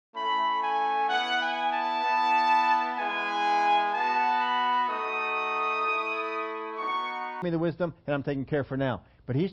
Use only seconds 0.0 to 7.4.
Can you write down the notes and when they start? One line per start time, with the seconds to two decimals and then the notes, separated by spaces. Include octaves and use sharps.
0.14 A3 C#4 E4 B5
0.62 G#5
1.08 B3 E4 F#5
1.41 G#5
1.72 A5
2.04 B3 E4
2.98 G#3 B3 E4 G#5
3.93 B3 F#4 A5
4.40 B5
4.87 A3 D#4 F#4 D#6
5.82 A3 E4
6.77 B3 D#4 F#4 C#6